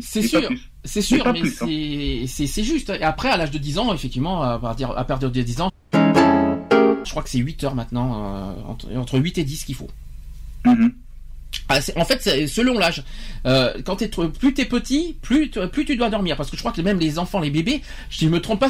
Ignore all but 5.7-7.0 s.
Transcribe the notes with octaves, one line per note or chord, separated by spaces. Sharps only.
E3 G#3 C#4 D#4
F2 G#3 C#4 E4 G#4 A5
A3 C#4 G4 G#4 A#4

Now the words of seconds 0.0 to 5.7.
C'est sûr. C'est sûr, mais hein. c'est c'est juste. Et après, à l'âge de 10 ans, effectivement, à partir, à partir de 10 ans,